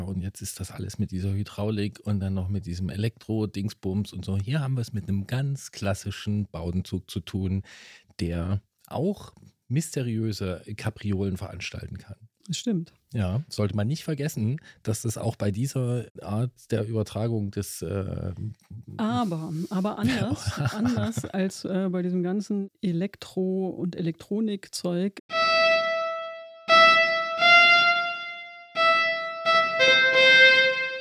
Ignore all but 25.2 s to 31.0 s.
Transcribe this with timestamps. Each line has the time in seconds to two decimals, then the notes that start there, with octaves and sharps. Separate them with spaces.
25.32 E5
26.69 E5
27.39 F5
28.77 E5
29.46 E5
29.80 C5
30.15 C5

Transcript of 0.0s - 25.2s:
und jetzt ist das alles mit dieser Hydraulik und dann noch mit diesem Elektro-Dingsbums und so. Hier haben wir es mit einem ganz klassischen Baudenzug zu tun, der auch mysteriöse Kapriolen veranstalten kann. Das stimmt. Ja, sollte man nicht vergessen, dass das auch bei dieser Art der Übertragung des. Äh, aber, aber anders, anders als äh, bei diesem ganzen Elektro- und Elektronikzeug